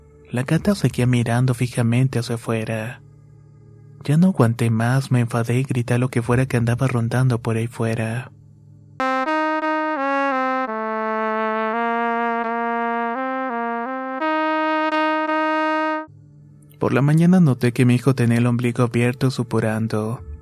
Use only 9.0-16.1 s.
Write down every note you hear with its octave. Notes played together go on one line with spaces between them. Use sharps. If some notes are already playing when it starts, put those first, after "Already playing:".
Already playing: C4
D#4
D#4
C#4
C4
A3
A#3
A#3
C4
A#3
C4
D#4
D#4
D#4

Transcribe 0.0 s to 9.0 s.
La gata seguía mirando fijamente hacia afuera. Ya no aguanté más, me enfadé y grité lo que fuera que andaba rondando por ahí fuera.